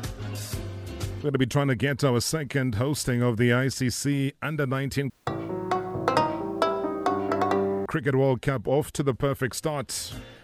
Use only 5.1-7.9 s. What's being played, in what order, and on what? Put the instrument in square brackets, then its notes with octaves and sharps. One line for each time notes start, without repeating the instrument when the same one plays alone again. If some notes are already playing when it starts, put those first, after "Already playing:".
[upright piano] A1 [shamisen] G4
[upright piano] F#3
[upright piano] F#3 [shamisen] F#4
[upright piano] A1
[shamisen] C4
[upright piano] A2 [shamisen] D#4
[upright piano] G3
[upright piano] G3 [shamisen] E4
[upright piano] D#4
[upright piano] G2 [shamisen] F#4
[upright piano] G2 [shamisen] E4
[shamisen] F#4
[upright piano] G3 [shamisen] G4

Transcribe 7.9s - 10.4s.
Cricket World Cup off to the perfect start.